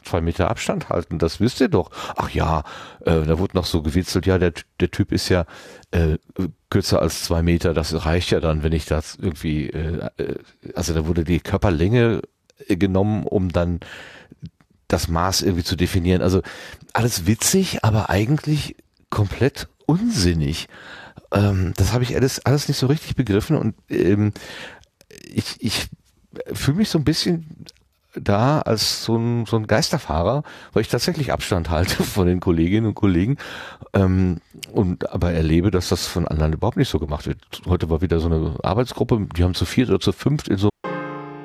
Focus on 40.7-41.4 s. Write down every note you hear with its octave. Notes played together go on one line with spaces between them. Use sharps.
D3 F3 G#4 C5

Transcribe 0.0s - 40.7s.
zwei Meter Abstand halten, das wisst ihr doch. Ach ja, äh, da wurde noch so gewitzelt, ja, der, der Typ ist ja äh, kürzer als zwei Meter, das reicht ja dann, wenn ich das irgendwie, äh, äh also da wurde die Körperlänge äh, genommen, um dann das Maß irgendwie zu definieren. Also alles witzig, aber eigentlich komplett unsinnig. Ähm, das habe ich alles, alles nicht so richtig begriffen und ähm, ich, ich fühle mich so ein bisschen da als so ein, so ein Geisterfahrer, weil ich tatsächlich Abstand halte von den Kolleginnen und Kollegen ähm, und aber erlebe, dass das von anderen überhaupt nicht so gemacht wird. Heute war wieder so eine Arbeitsgruppe, die haben zu viert oder zu fünft in so